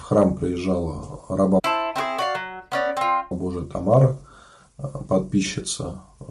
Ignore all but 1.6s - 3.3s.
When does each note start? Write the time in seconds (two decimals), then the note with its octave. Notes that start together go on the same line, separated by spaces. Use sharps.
1.64 E4 C5 A5
1.96 C4 E4 F#4 G#4
2.18 F#4 D5 F5
2.35 F#3
2.72 B3 C#4 D5
2.97 C4 F4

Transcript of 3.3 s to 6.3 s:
Божия Тамара, э, подписчица